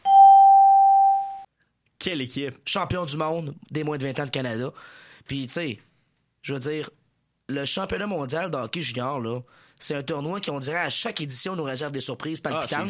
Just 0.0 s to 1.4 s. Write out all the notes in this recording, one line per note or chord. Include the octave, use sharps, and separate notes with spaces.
G5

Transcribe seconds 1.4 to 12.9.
Quelle équipe? Champion du monde des moins de 20 ans de Canada. Puis tu sais, je veux dire, le championnat mondial de hockey junior, là, c'est un tournoi qui, on dirait, à chaque édition nous réserve des surprises ah palpitantes.